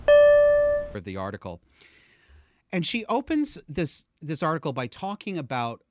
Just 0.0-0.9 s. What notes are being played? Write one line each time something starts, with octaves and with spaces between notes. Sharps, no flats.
D5